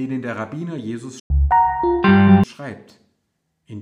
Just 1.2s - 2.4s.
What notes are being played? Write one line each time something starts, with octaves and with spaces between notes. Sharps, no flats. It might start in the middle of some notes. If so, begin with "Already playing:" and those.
C#2
F#5 A#5
F4
G2 G3 C6
F#3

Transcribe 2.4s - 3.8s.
schreibt, in